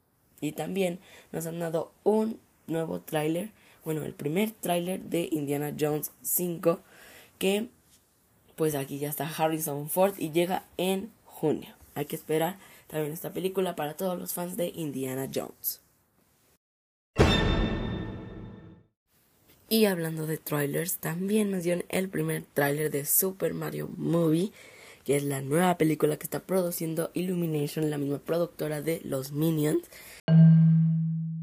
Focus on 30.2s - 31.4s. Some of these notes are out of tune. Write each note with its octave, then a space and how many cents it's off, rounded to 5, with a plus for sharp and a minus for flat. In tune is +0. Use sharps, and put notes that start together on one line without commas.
E3 -30